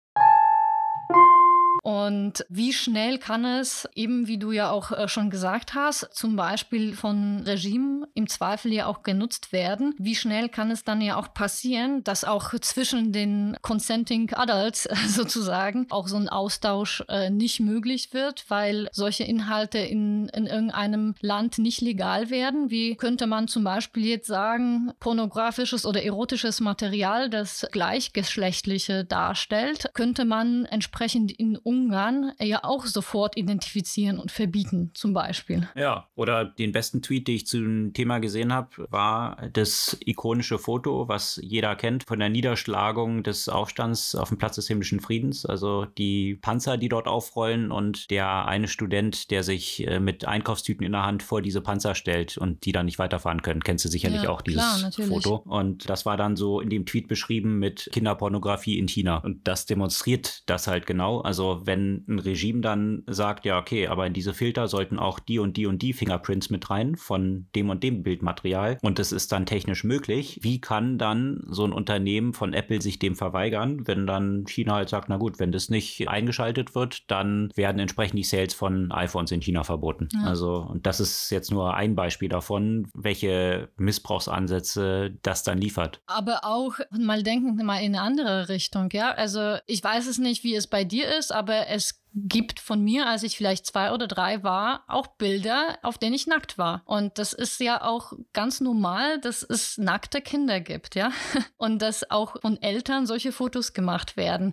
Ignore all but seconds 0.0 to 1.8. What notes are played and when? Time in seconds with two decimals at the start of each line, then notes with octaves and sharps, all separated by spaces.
0.16 G#5 A5
1.10 F4 C6